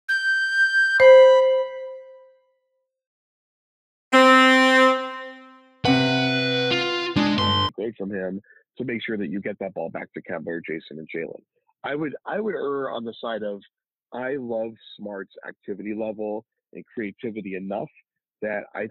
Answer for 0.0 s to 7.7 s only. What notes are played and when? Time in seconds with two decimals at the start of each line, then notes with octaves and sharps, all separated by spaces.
0.09 G6
1.00 C5 B5
4.13 C4
5.85 C3 B4 F#5
6.71 F4
7.16 G#3 D4
7.38 G1 C6